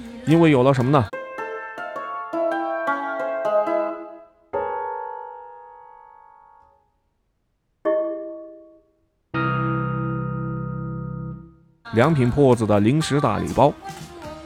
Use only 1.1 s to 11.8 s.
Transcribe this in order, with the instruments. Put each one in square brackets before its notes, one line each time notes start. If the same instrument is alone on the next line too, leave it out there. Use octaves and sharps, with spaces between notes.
[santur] C5
A4
F5
C#5
E4
G5
C#4
C5
G#3
E4
[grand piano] G#4 A#4 B4 C#5 A5
[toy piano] E4 G4 G#4 D#5 C#6
[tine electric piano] C2 E3 A#5 D#6 F6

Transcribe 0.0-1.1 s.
因为有了什么呢？